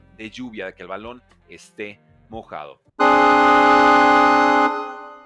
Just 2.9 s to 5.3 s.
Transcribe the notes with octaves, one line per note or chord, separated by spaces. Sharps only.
C4 D4 G#4 C6 D#6 F#6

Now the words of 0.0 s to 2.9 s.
de lluvia, de que el balón esté mojado.